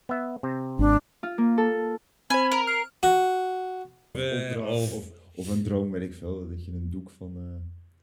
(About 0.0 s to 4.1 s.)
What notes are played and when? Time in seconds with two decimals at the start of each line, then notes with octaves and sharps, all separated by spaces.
0.09 B3 E5
0.43 C3 C4
0.79 G#1 D4
1.23 F4
1.38 A#3
1.58 A4
2.30 C4 C5 G#5 B5
2.52 A#4
2.67 F6 C7
3.03 F#4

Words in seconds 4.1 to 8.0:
droomopdracht, Of, of, of een droom, weet ik veel, dat je een doek van eh